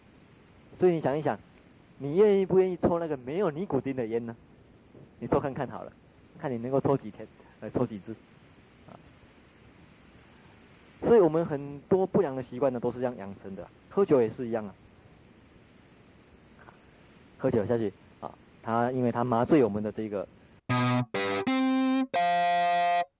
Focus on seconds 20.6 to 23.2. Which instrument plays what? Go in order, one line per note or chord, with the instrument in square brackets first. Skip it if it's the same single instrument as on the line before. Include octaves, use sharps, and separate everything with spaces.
[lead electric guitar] B2
G4 B4
C4
C5 F5